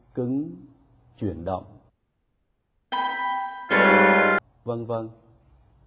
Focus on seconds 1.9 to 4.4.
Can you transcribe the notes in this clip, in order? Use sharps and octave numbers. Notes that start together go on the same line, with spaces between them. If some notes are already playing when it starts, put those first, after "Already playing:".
G5 B5
G#2 G3 F4 A4 B4 C#5 A5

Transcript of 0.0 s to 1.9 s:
cứng, chuyển động,